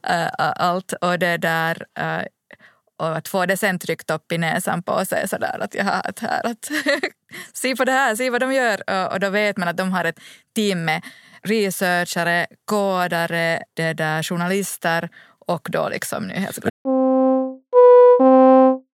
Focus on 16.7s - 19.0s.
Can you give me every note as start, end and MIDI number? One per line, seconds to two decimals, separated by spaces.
16.86 17.53 60
17.74 18.15 71
18.20 18.71 60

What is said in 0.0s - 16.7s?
eh, allt. Och det där eh, och att få det sen tryckt upp i näsan på sig sådär att jaha, att här, att se på det här, se vad de gör. Och, och då vet man att de har ett team med researchare, kodare, det där, journalister och då liksom nyhetsgrafiker.